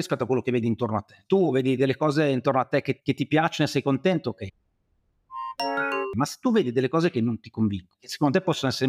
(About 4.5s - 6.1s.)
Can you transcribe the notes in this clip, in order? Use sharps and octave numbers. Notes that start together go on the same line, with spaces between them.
A#5 C6
C#4 A4 C#5 F5 A#5
F6 F#6 D#7
G4 C6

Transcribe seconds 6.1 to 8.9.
ma se tu vedi delle cose che non ti convincono, che secondo te possono essere